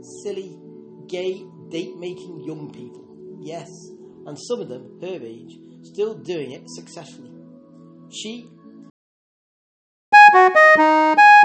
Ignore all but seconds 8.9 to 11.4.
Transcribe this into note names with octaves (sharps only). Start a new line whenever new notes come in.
G#5
F#4
D#5
D#4
G#5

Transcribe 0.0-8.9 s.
silly, gay, date making young people, yes, and some of them her age, still doing it successfully. She,